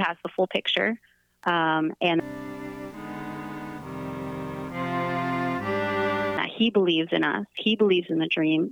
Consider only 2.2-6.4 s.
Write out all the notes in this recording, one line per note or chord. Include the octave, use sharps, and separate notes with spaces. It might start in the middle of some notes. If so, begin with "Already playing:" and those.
Already playing: C3 G3 D4
D3 G#3 B3 D#4
F2 C3 D#3 G3
C3 F3 C4 F4
G#2 G3 D4 G4